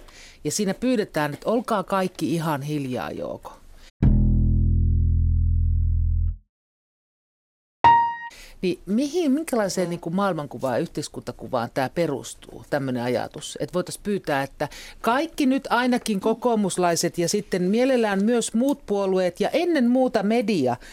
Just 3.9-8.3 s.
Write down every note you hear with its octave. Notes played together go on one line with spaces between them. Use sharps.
E1 E4
A#5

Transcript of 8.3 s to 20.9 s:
Niin mihin, minkälaiseen niin kuin maailmankuvaan ja yhteiskuntakuvaan tämä perustuu, tämmöinen ajatus? Että voitaisiin pyytää, että kaikki nyt ainakin kokoomuslaiset ja sitten mielellään myös muut puolueet ja ennen muuta media,